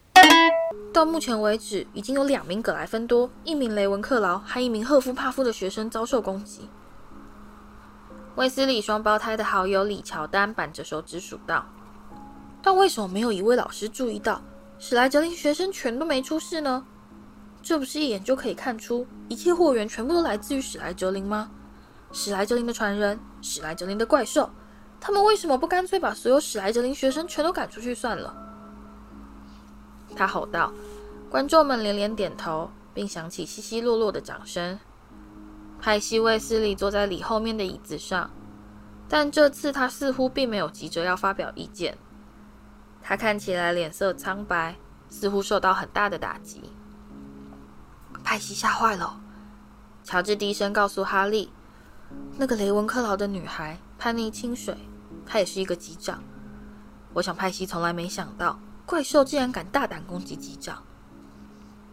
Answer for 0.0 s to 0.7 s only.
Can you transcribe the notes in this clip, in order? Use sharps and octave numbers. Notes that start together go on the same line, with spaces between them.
F#4
D#4
E4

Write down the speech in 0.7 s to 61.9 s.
到目前为止已经有两名格莱芬多、一名雷文克劳和一名赫夫帕夫的学生遭受攻击。卫斯理双胞胎的好友李乔丹板着手指数道：“但为什么没有一位老师注意到史莱哲林学生全都没出事呢？这不是一眼就可以看出一切祸源全部都来自于史莱哲林吗？”史莱哲林的传人，史莱哲林的怪兽，他们为什么不干脆把所有史莱哲林学生全都赶出去算了？他吼道。观众们连连点头，并响起稀稀落落的掌声。派西·卫斯理坐在李后面的椅子上，但这次他似乎并没有急着要发表意见。他看起来脸色苍白，似乎受到很大的打击。派西吓坏了，乔治低声告诉哈利。那个雷文克劳的女孩潘妮清水，她也是一个机长。我想派西从来没想到怪兽竟然敢大胆攻击机长。